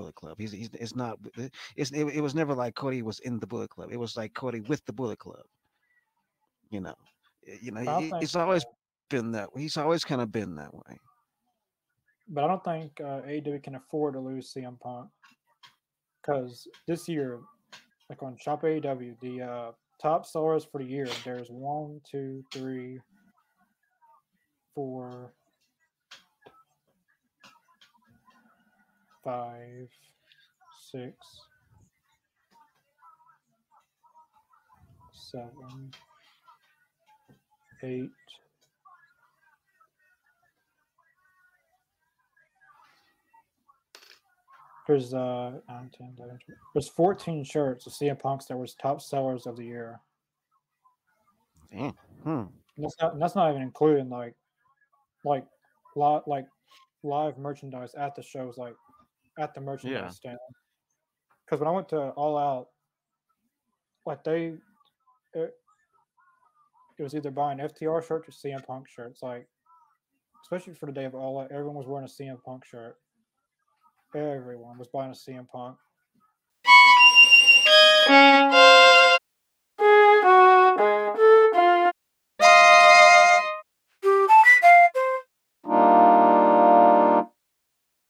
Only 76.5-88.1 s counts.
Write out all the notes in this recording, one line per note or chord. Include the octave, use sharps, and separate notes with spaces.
B5 C#6
F7
D#5 G#6
C#4
C5 F5
G#4
F#4
G#3
A4
F4
D#5 F5 C6
G4
A5
B6
F5
C5
G3 A#3 D4 D#4 F4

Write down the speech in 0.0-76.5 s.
Bullet Club. He's, he's it's not it's it, it was never like Cody was in the Bullet Club. It was like Cody with the Bullet Club. You know, you know, I he- think, it's always been that. way. He's always kind of been that way. But I don't think uh, AEW can afford to lose CM Punk because this year, like on Shop AEW, the uh, top sellers for the year there's one, two, three, four, five, six, seven, eight. There's uh, 9, 10, 11, there's 14 shirts of CM Punk's that was top sellers of the year. Damn. Hmm. That's not that's not even including like like lot like live merchandise at the shows like at the merchandise Yeah. stand. Because when I went to All Out, like they it, it was either buying FTR shirts or CM Punk shirts. Like especially for the day of All Out, everyone was wearing a CM Punk shirt. Everyone was buying a CM Punk.